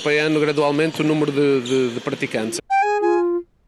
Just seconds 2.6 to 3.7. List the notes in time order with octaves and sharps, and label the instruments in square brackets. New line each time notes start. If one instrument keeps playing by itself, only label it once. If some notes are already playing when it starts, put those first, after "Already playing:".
[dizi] G5
[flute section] G#4 [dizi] G#5
[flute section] F4 [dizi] G#5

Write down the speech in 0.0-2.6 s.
para ano gradualmente o número de, de, de praticantes.